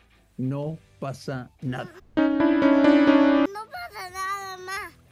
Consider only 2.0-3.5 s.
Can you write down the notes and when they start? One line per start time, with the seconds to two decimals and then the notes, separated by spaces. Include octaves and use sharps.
2.17 C#4 D#4
2.40 D4 E4
2.62 C#4 D#4
2.84 D4 E4
3.07 C#4 D#4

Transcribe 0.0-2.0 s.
no pasa nada.